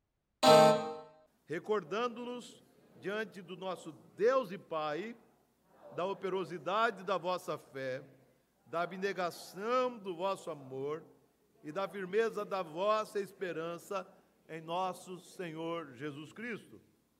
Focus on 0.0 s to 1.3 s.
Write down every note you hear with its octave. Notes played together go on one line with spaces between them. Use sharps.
D#3 A3 C4 D#4